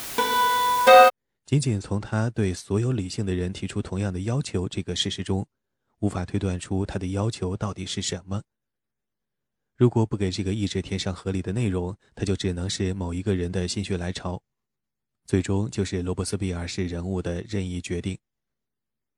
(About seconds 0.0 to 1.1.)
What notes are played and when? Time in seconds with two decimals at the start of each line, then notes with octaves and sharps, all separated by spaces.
0.18 B4
0.87 C5 D#5 F#5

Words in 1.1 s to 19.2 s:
仅仅从他对所有理性的人提出同样的要求这个事实中，无法推断出他的要求到底是什么。如果不给这个意志填上合理的内容，他就只能是某一个人的心血来潮，最终就是罗伯斯庇尔式人物的任意决定。